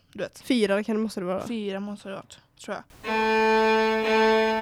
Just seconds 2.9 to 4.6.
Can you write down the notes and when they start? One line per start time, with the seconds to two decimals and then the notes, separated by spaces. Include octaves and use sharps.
3.04 A3
4.04 A3